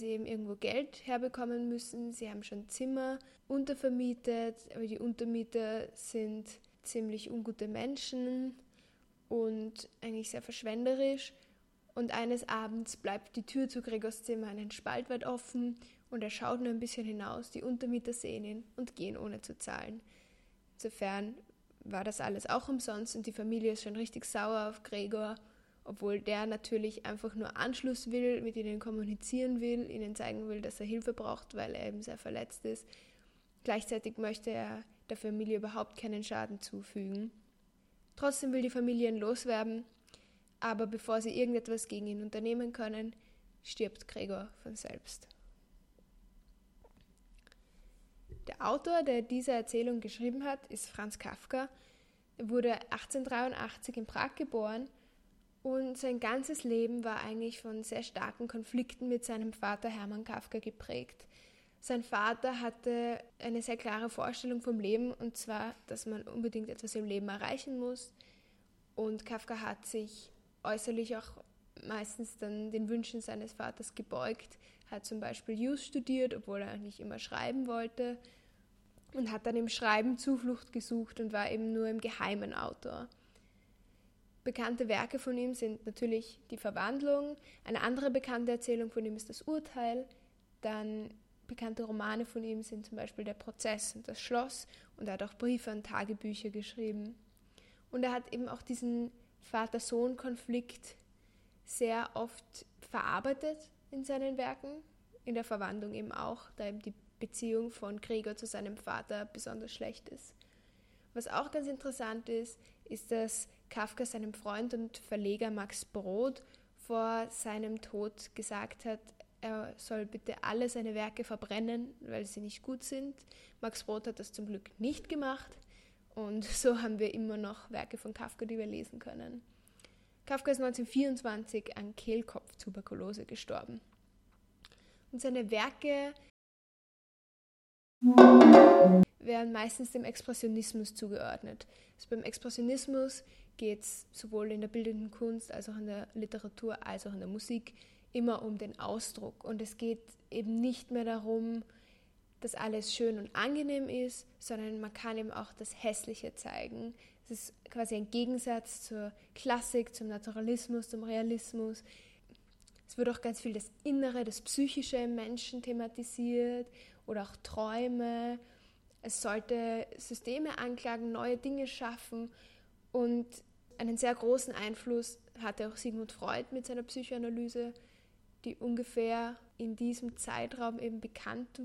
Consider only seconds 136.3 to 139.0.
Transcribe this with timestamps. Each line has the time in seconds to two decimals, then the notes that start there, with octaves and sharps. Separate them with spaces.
138.03 B3
138.18 F#4 C5
138.41 A#3 D#4 E4 G4
138.53 F4 G4 C#5
138.83 F#3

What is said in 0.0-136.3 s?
sie eben irgendwo Geld herbekommen müssen. Sie haben schon Zimmer untervermietet, aber die Untermieter sind ziemlich ungute Menschen und eigentlich sehr verschwenderisch. Und eines Abends bleibt die Tür zu Gregors Zimmer einen Spalt weit offen und er schaut nur ein bisschen hinaus. Die Untermieter sehen ihn und gehen ohne zu zahlen. Insofern war das alles auch umsonst und die Familie ist schon richtig sauer auf Gregor obwohl der natürlich einfach nur Anschluss will, mit ihnen kommunizieren will, ihnen zeigen will, dass er Hilfe braucht, weil er eben sehr verletzt ist. Gleichzeitig möchte er der Familie überhaupt keinen Schaden zufügen. Trotzdem will die Familie ihn loswerden, aber bevor sie irgendetwas gegen ihn unternehmen können, stirbt Gregor von selbst. Der Autor, der diese Erzählung geschrieben hat, ist Franz Kafka Er wurde 1883 in Prag geboren und sein ganzes Leben war eigentlich von sehr starken Konflikten mit seinem Vater Hermann Kafka geprägt. Sein Vater hatte eine sehr klare Vorstellung vom Leben und zwar, dass man unbedingt etwas im Leben erreichen muss. Und Kafka hat sich äußerlich auch meistens dann den Wünschen seines Vaters gebeugt, hat zum Beispiel Jus studiert, obwohl er eigentlich immer schreiben wollte und hat dann im Schreiben Zuflucht gesucht und war eben nur im Geheimen Autor. Bekannte Werke von ihm sind natürlich Die Verwandlung, eine andere bekannte Erzählung von ihm ist Das Urteil, dann bekannte Romane von ihm sind zum Beispiel Der Prozess und Das Schloss und er hat auch Briefe und Tagebücher geschrieben. Und er hat eben auch diesen Vater-Sohn-Konflikt sehr oft verarbeitet in seinen Werken, in der Verwandlung eben auch, da eben die Beziehung von Gregor zu seinem Vater besonders schlecht ist. Was auch ganz interessant ist, ist, dass Kafka seinem Freund und Verleger Max Brod vor seinem Tod gesagt hat, er soll bitte alle seine Werke verbrennen, weil sie nicht gut sind. Max Brod hat das zum Glück nicht gemacht und so haben wir immer noch Werke von Kafka, die wir lesen können. Kafka ist 1924 an Kehlkopftuberkulose gestorben. Und seine Werke